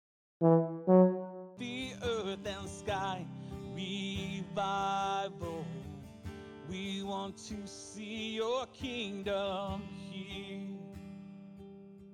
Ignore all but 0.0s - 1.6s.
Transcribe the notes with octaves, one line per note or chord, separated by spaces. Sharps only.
E3
F#3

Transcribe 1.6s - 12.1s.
the earth and sky. Revival. We want to see your kingdom here.